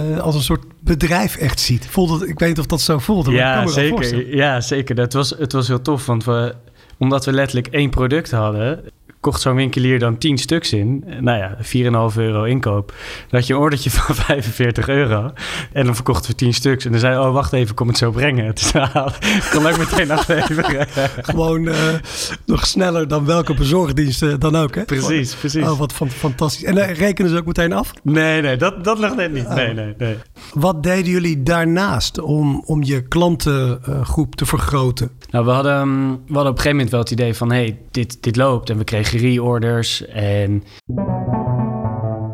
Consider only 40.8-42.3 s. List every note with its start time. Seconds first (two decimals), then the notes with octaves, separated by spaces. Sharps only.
40.89 B2
40.98 G3
41.08 B2 F#3
41.27 B2
41.33 A3
41.46 B2
41.59 A3
41.65 B2
41.84 A2
42.03 A2